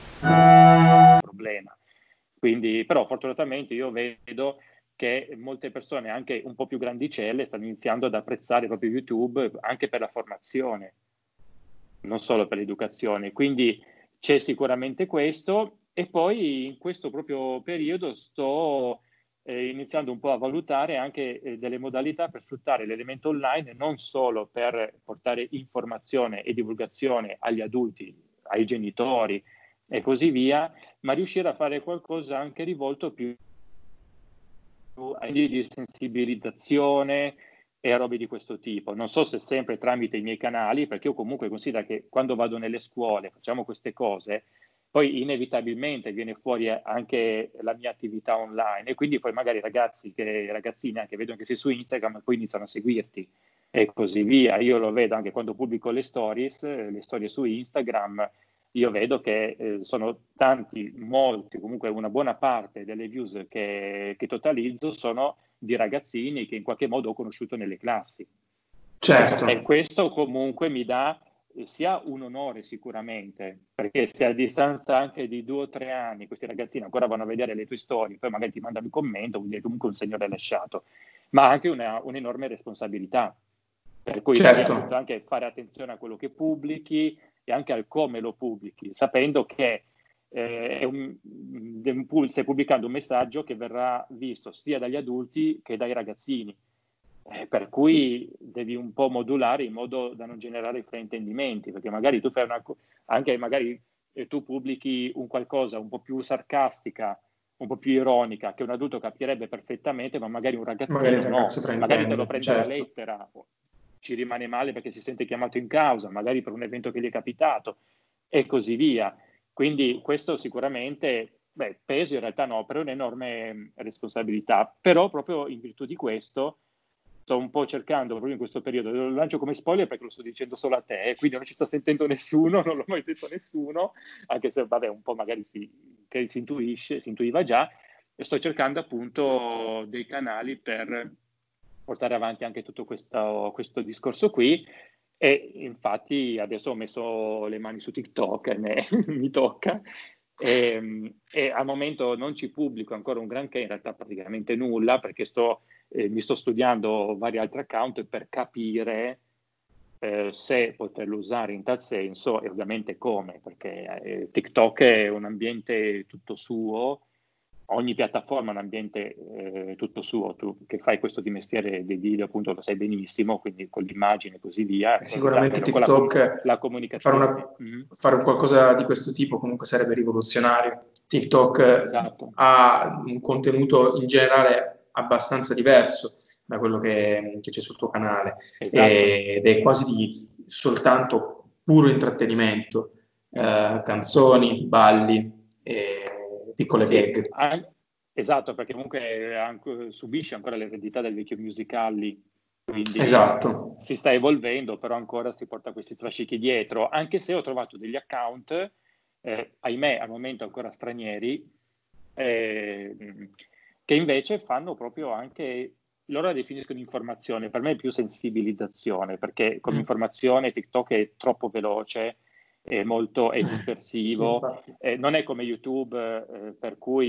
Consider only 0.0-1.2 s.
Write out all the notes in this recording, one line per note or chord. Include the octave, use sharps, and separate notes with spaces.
E3 F#5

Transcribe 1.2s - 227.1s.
problema. Quindi, però fortunatamente io vedo che molte persone, anche un po' più grandicelle, stanno iniziando ad apprezzare proprio YouTube anche per la formazione, non solo per l'educazione. Quindi c'è sicuramente questo e poi in questo proprio periodo sto eh, iniziando un po' a valutare anche eh, delle modalità per sfruttare l'elemento online non solo per portare informazione e divulgazione agli adulti, ai genitori e così via, ma riuscire a fare qualcosa anche rivolto più di sensibilizzazione e robe di questo tipo. Non so se sempre tramite i miei canali, perché io comunque considero che quando vado nelle scuole, facciamo queste cose, poi inevitabilmente viene fuori anche la mia attività online e quindi poi magari ragazzi che ragazzine anche vedono che sei su Instagram e poi iniziano a seguirti e così via. Io lo vedo anche quando pubblico le stories, le storie su Instagram, io vedo che eh, sono tanti, molti, comunque una buona parte delle views che, che totalizzo sono di ragazzini che in qualche modo ho conosciuto nelle classi. Certo. E questo comunque mi dà sia un onore sicuramente, perché se a distanza anche di due o tre anni questi ragazzini ancora vanno a vedere le tue storie, poi magari ti mandano un commento, quindi è comunque un segno l'hai lasciato, ma anche una, un'enorme responsabilità. Per cui certo. anche fare attenzione a quello che pubblichi e anche al come lo pubblichi, sapendo che eh, un, stai pubblicando un messaggio che verrà visto sia dagli adulti che dai ragazzini eh, per cui devi un po' modulare in modo da non generare fraintendimenti, perché magari tu fai una anche magari eh, tu pubblichi un qualcosa un po' più sarcastica, un po' più ironica, che un adulto capirebbe perfettamente, ma magari un ragazzino magari no, magari te lo prende certo. la lettera, ci rimane male perché si sente chiamato in causa, magari per un evento che gli è capitato e così via. Quindi questo sicuramente, beh, peso in realtà no, però è un'enorme responsabilità. Però proprio in virtù di questo sto un po' cercando proprio in questo periodo, lo lancio come spoiler perché lo sto dicendo solo a te, eh, quindi non ci sta sentendo nessuno, non l'ho mai detto a nessuno, anche se vabbè un po' magari si, si intuisce, si intuiva già, e sto cercando appunto dei canali per portare avanti anche tutto questo, questo discorso qui e infatti adesso ho messo le mani su TikTok e me, mi tocca. E, e, al momento non ci pubblico ancora un granché, in realtà praticamente nulla perché sto eh, mi sto studiando vari altri account per capire eh, se poterlo usare in tal senso e ovviamente come, perché eh, TikTok è un ambiente tutto suo, ogni piattaforma è un ambiente eh, tutto suo, tu che fai questo di mestiere dei video appunto lo sai benissimo, quindi con l'immagine e così via. Eh, sicuramente TikTok, la, la comunicazione. Fare, una, mm-hmm. fare, un qualcosa di questo tipo comunque sarebbe rivoluzionario. TikTok esatto. ha un contenuto in generale abbastanza diverso da quello che, che c'è sul tuo canale esatto. ed è quasi di soltanto puro intrattenimento, eh, canzoni, balli, e piccole gag. An- esatto, perché comunque anche, subisce ancora l'eredità del vecchio musicali, quindi esatto. si sta evolvendo, però ancora si porta questi trascichi dietro, anche se ho trovato degli account, eh, ahimè al momento ancora stranieri, eh, che invece fanno proprio anche loro la definiscono informazione, per me è più sensibilizzazione, perché con mm. informazione TikTok è troppo veloce, è molto è dispersivo, eh, non è come YouTube, eh, per cui